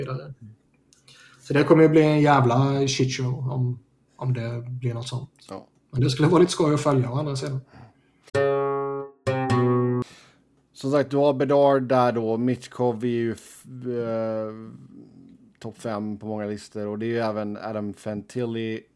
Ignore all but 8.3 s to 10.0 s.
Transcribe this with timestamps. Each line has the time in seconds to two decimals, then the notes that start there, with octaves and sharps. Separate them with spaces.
8.35 C#3
9.27 C3
9.50 B2